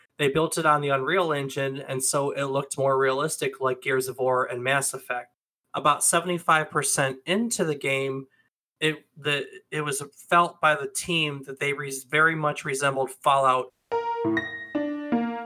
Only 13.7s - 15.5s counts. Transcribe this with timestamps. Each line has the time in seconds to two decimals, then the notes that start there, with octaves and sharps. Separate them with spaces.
13.92 A#4
14.24 A2
14.37 A#6
14.75 D4
15.12 A#3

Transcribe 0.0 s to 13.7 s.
They built it on the Unreal Engine, and so it looked more realistic, like Gears of War and Mass Effect. About seventy-five percent into the game, it the it was felt by the team that they res- very much resembled Fallout